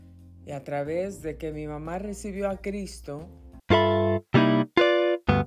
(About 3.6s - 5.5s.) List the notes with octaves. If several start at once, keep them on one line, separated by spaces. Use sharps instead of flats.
G2 F4 A4 E5 B5
C3 G3 A#3 D#4 E4
F4 B4 D5
D2 G2 B3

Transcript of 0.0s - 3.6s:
y a través de que mi mamá recibió a Cristo,